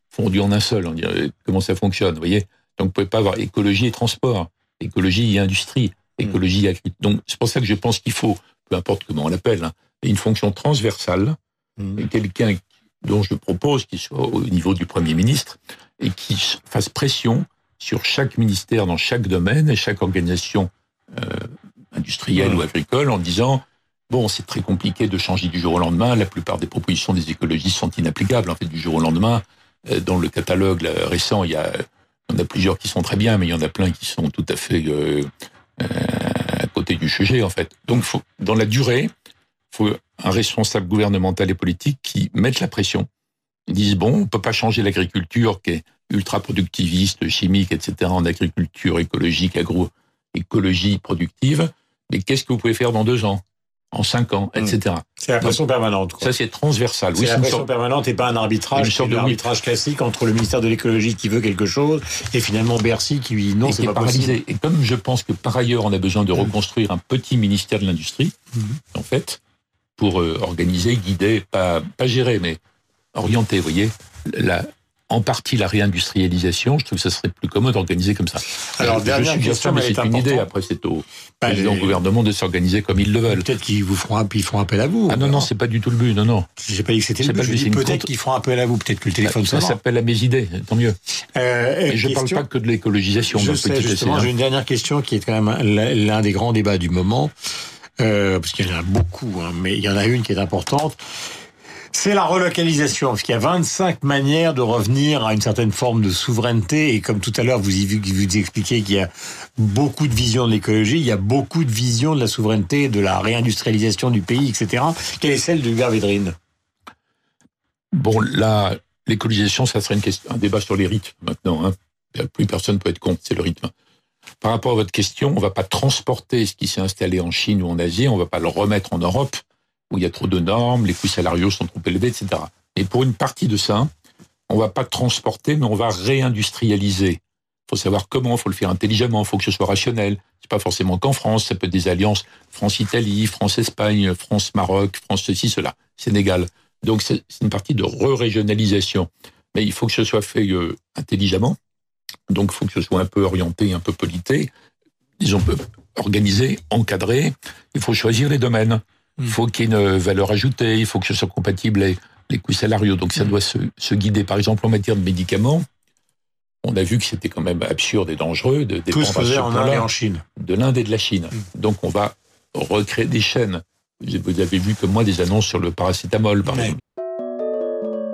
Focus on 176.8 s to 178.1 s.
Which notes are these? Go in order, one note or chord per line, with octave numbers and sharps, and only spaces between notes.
F#4 E5
B3 D5
A4 D#5
C#5
F4 D5
A3 D5
C#5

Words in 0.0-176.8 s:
fondu en un seul. On dirait comment ça fonctionne, vous voyez? Donc, vous pouvez pas avoir écologie et transport, écologie et industrie, écologie et agriculture. Donc, c'est pour ça que je pense qu'il faut, peu importe comment on l'appelle, hein, une fonction transversale, mmh. et quelqu'un dont je propose qu'il soit au niveau du Premier ministre et qui fasse pression sur chaque ministère dans chaque domaine et chaque organisation euh, industrielle ou agricole en disant Bon, c'est très compliqué de changer du jour au lendemain. La plupart des propositions des écologistes sont inapplicables. En fait, du jour au lendemain, dans le catalogue récent, il y a, a plusieurs qui sont très bien, mais il y en a plein qui sont tout à fait euh, euh, à côté du sujet, en fait. Donc, faut, dans la durée, faut un responsable gouvernemental et politique qui mette la pression. Ils disent, bon, on peut pas changer l'agriculture qui est ultra productiviste, chimique, etc., en agriculture écologique, agro-écologie productive, mais qu'est-ce que vous pouvez faire dans deux ans? En 5 ans, etc. C'est la pression permanente. Quoi. Ça, c'est transversal. C'est la pression permanente et pas un arbitrage, une de arbitrage classique entre le ministère de l'écologie qui veut quelque chose et finalement Bercy qui lui dit non, c'est pas paralysé. Et comme je pense que par ailleurs, on a besoin de reconstruire un petit ministère de l'industrie, mhm. en fait, pour euh, organiser, guider, pas, pas gérer, mais orienter, vous voyez, la, en partie la réindustrialisation. Je trouve que ça serait plus commode d'organiser comme ça. Alors, dernière question, mais c'est une idée. Après, c'est au bah, président gouvernement de s'organiser comme ils le veulent. Peut-être qu'ils vous feront, ils feront appel à vous. Ah non, non, c'est pas du tout le but. Non, non. J'ai pas dit que c'était le but. Peut-être qu'ils feront appel à vous. Peut-être que le téléphone bah, Ça s'appelle à mes idées. Tant mieux. Euh, et je parle pas que de l'écologisation. Je sais, justement, j'ai une dernière question qui est quand même l'un des grands débats du moment. Euh, parce qu'il y en a beaucoup, hein, mais il y en a une qui est importante. C'est la relocalisation, parce qu'il y a 25 manières de revenir à une certaine forme de souveraineté. Et comme tout à l'heure, vous, vous expliquez qu'il y a beaucoup de visions de l'écologie, il y a beaucoup de visions de la souveraineté, de la réindustrialisation du pays, etc. Quelle est celle de Hubert Védrine? Bon, là, l'écologisation, ça serait une question, un débat sur les rythmes maintenant. Hein. Plus personne peut être contre, c'est le rythme. Par rapport à votre question, on ne va pas transporter ce qui s'est installé en Chine ou en Asie, on ne va pas le remettre en Europe où il y a trop de normes, les coûts salariaux sont trop élevés, etc. Et pour une partie de ça, on va pas transporter, mais on va réindustrialiser. Il faut savoir comment, il faut le faire intelligemment, il faut que ce soit rationnel. C'est pas forcément qu'en France, ça peut être des alliances France-Italie, France-Espagne, France-Maroc, France ceci, cela, Sénégal. Donc c'est une partie de re-régionalisation. Mais il faut que ce soit fait euh, intelligemment. Donc il faut que ce soit un peu orienté, un peu polité, disons organisé, encadré. Il faut choisir les domaines. Il faut qu'il y ait une valeur ajoutée, il faut que ce soit compatible avec les coûts salariaux. Donc ça hmm. doit se, se, guider. Par exemple, en matière de médicaments, on a vu que c'était quand même absurde et dangereux de dépendre en Inde et en Chine. De l'Inde et de la Chine. Hmm. Donc on va recréer des chaînes. Vous avez vu comme moi des annonces sur le paracétamol, par exemple.